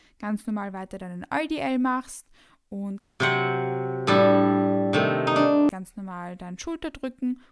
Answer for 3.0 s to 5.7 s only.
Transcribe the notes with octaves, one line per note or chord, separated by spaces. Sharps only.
C3 F#3 C4 F#5
A2 G3 D4 A4
C3 D#3 A3
D#4
D4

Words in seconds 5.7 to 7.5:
ganz normal deinen Schulterdrücken